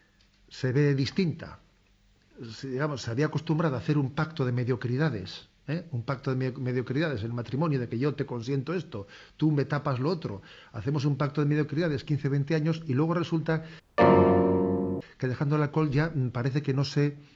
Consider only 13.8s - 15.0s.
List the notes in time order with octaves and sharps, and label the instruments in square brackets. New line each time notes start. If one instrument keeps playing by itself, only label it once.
[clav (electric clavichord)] G1 F#2 F3 A#3 D5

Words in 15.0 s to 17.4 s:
que dejando el alcohol ya mm, parece que no sé,